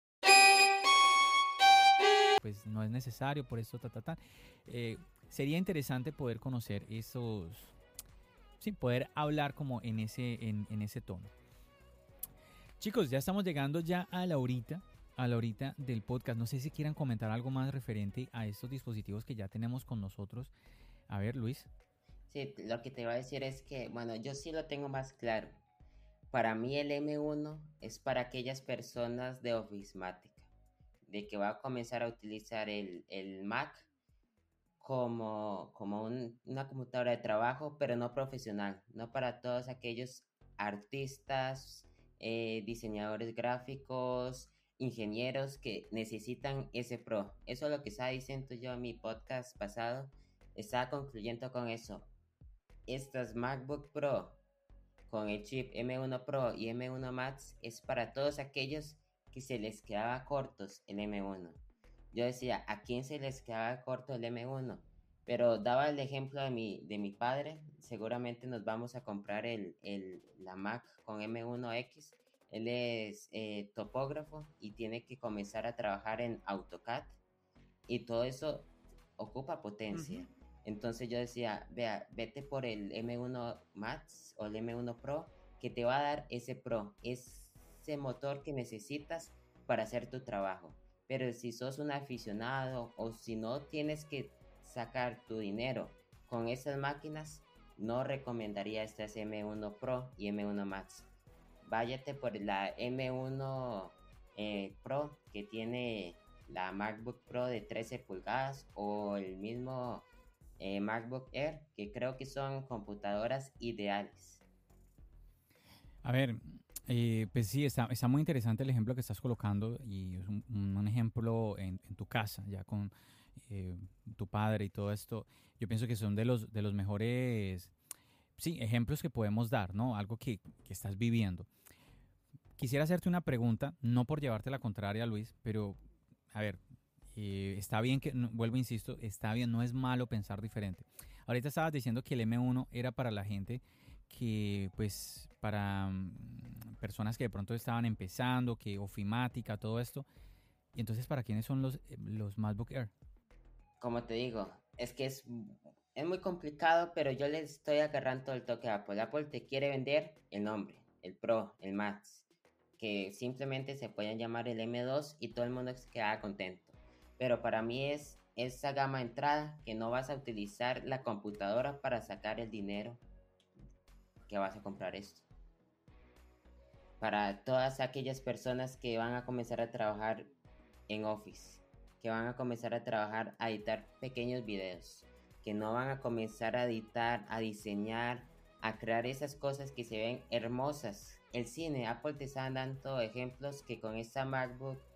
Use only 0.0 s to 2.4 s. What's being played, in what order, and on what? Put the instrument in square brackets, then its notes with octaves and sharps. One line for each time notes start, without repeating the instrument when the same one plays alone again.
[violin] G4 D#7
C#6
G5
G4 G#4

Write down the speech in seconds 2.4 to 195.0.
pues no es necesario por esto ta, ta, tan. Eh, sería interesante poder conocer esos, sin poder hablar como en ese, en, ese tono. Chicos, ya estamos llegando ya a la horita, a la horita del podcast. No sé si quieran comentar algo más referente a estos dispositivos que ya tenemos con nosotros. A ver, Luis. Sí, lo que te iba a decir es que, bueno, yo sí lo tengo más claro. Para mí el M1 es para aquellas personas de Officemática, de que va a comenzar a utilizar el, Mac como, como una computadora de trabajo, pero no profesional, no para todos aquellos artistas, eh, diseñadores gráficos, ingenieros que necesitan ese Pro. Eso es lo que estaba diciendo yo en mi podcast pasado. Estaba concluyendo con eso. Estas MacBook Pro con el chip M1 Pro y M1 Max es para todos aquellos que se les quedaba cortos el M1. Yo decía, ¿a quién se les quedaba corto el M1? Pero daba el ejemplo de mi, de mi padre, seguramente nos vamos a comprar el, el la Mac con M1X. Él es eh, topógrafo y tiene que comenzar a trabajar en AutoCAD y todo eso ocupa potencia. Entonces yo decía, vea, vete por el M1 Max o el M1 Pro, que te va a dar ese Pro, ese motor que necesitas para hacer tu trabajo. Pero si sos un aficionado o si no tienes que sacar tu dinero con esas máquinas, no recomendaría este M1 Pro y M1 Max. Váyate por la M1 eh, Pro que tiene la MacBook Pro de 13 pulgadas o el mismo eh, MacBook Air, que creo que son computadoras ideales. A ver, eh, pues sí, está, muy interesante el ejemplo que estás colocando y es un, ejemplo en, tu casa, ya con eh, tu padre y todo esto. Yo pienso que son de los, mejores, ejemplos que podemos dar, ¿no? Algo que, estás viviendo. Quisiera hacerte una pregunta, no por llevarte la contraria, Luis, pero a ver, eh, está bien que, vuelvo, insisto, está bien, no es malo pensar diferente. Ahorita estabas diciendo que el M1 era para la gente que, pues, para mm, personas que de pronto estaban empezando, que ofimática, todo esto. Y entonces, ¿para quiénes son los, eh, los MacBook Air? Como te digo, es que es, es muy complicado, pero yo le estoy agarrando el toque a Apple. Apple te quiere vender el nombre, el Pro, el Max, que simplemente se pueden llamar el M2 y todo el mundo se queda contento pero para mí es esa gama entrada que no vas a utilizar la computadora para sacar el dinero que vas a comprar esto. Para todas aquellas personas que van a comenzar a trabajar en Office, que van a comenzar a trabajar a editar pequeños videos, que no van a comenzar a editar, a diseñar, a crear esas cosas que se ven hermosas. El cine, Apple te está dando ejemplos que con esta MacBook